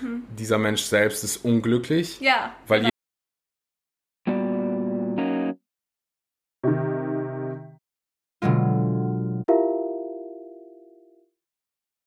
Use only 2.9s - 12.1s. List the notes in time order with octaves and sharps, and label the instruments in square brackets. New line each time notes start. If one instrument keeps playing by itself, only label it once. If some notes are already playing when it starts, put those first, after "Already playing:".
[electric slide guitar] A#2 G3 B3 F#4 D5
F#3 A#3 C#4 D#4
[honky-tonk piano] C3 D#3
[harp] B2 D3 F#3 G#3 F4
[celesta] E4 F4 G4 A#4 E5 F5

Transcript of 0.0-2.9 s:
dieser Mensch selbst ist unglücklich. Mhm. Ja, Weil genau.